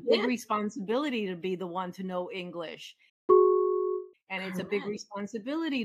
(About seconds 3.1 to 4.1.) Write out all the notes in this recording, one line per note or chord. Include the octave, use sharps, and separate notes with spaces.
F#4 G#4 C#6